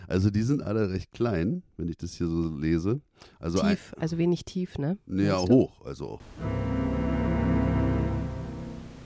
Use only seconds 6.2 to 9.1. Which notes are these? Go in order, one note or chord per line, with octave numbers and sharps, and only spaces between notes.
C#2 G#2 C3 E3 A#3 C4